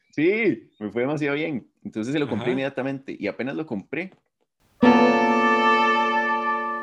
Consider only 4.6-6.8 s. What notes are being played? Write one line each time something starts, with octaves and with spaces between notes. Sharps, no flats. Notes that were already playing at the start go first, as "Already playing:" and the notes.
A#3 B3 C#4 F4 A4 D5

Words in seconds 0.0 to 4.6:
Sí, me fue demasiado bien. Entonces se lo compré inmediatamente y apenas lo compré,